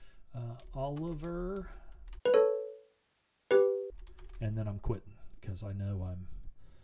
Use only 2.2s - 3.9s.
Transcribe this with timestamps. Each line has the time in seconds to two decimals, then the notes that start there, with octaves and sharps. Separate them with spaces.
2.25 B4
2.34 A4 C#5
3.51 G4 B4